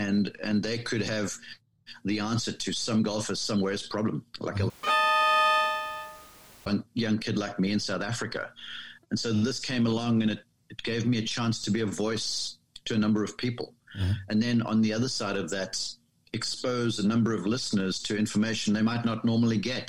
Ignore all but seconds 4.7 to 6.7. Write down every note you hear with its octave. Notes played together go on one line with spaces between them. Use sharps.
D#5 A5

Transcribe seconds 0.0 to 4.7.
And and they could have the answer to some golfer's somewhere's problem, like a mm-hmm.